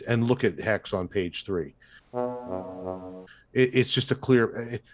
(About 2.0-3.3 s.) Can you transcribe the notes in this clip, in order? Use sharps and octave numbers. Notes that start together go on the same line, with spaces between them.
B2
F#2
F#2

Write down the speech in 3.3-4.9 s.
It, it's just a clear.